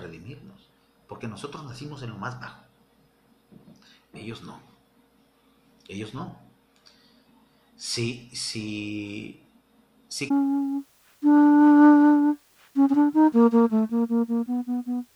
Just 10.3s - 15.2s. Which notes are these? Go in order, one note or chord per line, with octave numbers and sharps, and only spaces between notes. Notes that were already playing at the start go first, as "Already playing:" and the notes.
Already playing: C#4
D4
C#4
C#4
D4
D#4
A#3
A#3
A3
A#3
A#3
A#3
B3
B3
B3